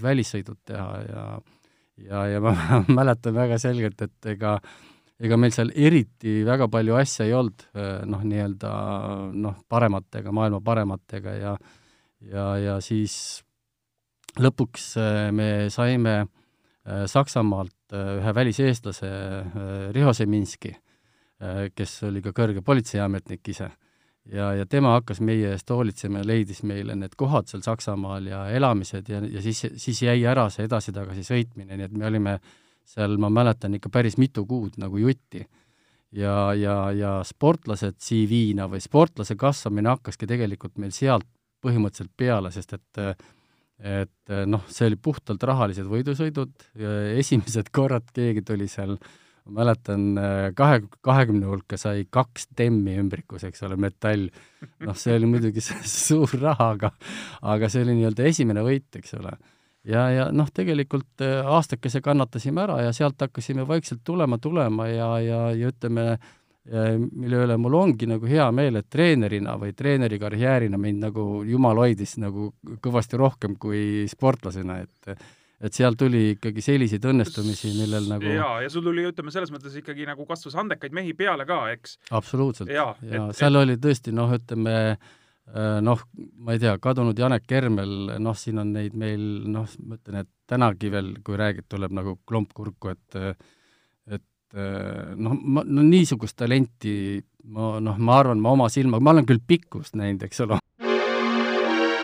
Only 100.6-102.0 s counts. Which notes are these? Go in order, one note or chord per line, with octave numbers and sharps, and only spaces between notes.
A#3 F#4 G#4 C5 D5
E4 A#4 C#5 G5 A#5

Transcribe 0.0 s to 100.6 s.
välissõidud teha ja ja, ja ma mäletan väga selgelt, et ega ega meil seal eriti väga palju asja ei olnud, noh, nii-öelda noh, parematega, maailma parematega ja ja, ja siis lõpuks äh, me saime äh, Saksamaalt äh, ühe väliseestlase, Riho Seminski, kes oli ka kõrge politseiametnik ise. ja, ja tema hakkas meie eest hoolitsema ja leidis meile need kohad seal Saksamaal ja elamised ja, ja siis, siis jäi ära see edasi-tagasi sõitmine, nii et me olime seal, ma mäletan, ikka päris mitu kuud nagu jutti ja, ja, ja sportlased CV-na või sportlase kasvamine hakkaski tegelikult meil sealt põhimõtteliselt peale, sest et et noh, see oli puhtalt rahalised võidusõidud, esimesed korrad keegi tuli seal, ma mäletan, kahe, kahekümne hulka sai kaks temmi ümbrikus, eks ole, metall. noh, see oli muidugi suur raha, aga aga see oli nii-öelda esimene võit, eks ole ja, ja noh, tegelikult aastakese kannatasime ära ja sealt hakkasime vaikselt tulema, tulema ja, ja, ja ütleme, mille üle mul ongi nagu hea meel, et treenerina või treeneri karjäärina mind nagu jumal hoidis nagu kõvasti rohkem kui sportlasena, et et seal tuli ikkagi selliseid õnnestumisi, millel nagu jaa, ja sul tuli, ütleme, selles mõttes ikkagi nagu kasvas andekaid mehi peale ka, eks? absoluutselt. ja, ja et, seal et... oli tõesti noh, ütleme noh, ma ei tea, kadunud Janek Kermel, noh, siin on neid meil noh, ma ütlen, et tänagi veel, kui räägid, tuleb nagu klomp kurku, et et noh, ma, no niisugust talenti ma noh, ma arvan, ma oma silmaga, ma olen küll pikkust näinud, eks ole,